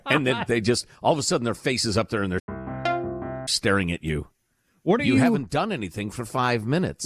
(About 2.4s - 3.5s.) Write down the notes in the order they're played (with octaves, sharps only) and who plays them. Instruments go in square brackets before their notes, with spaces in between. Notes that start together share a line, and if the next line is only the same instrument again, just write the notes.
[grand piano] C2
C3
[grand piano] C4 [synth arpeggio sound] F4
[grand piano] C2
C3